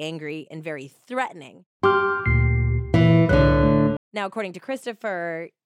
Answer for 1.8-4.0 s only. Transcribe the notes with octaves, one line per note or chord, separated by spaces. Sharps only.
G4 C6 D6 F6
D2 A#2 C7
A#2 E3
C2 A2 D3 F#6
A3